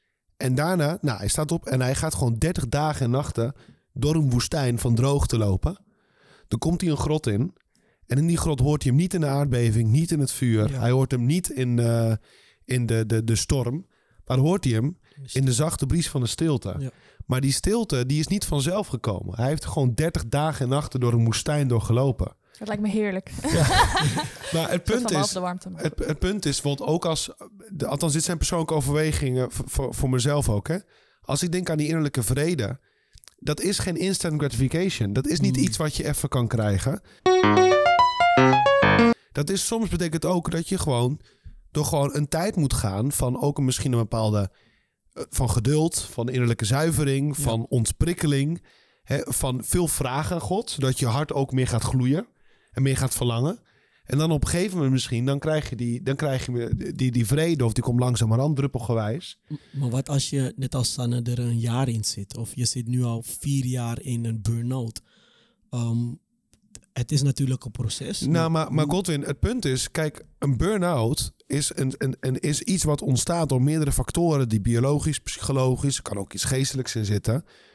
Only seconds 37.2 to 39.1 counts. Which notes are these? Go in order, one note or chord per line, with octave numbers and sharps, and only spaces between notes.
F#4
G#2
F#4
D5
F5
B5
F5
C3
G#5
C#5
G1
A#3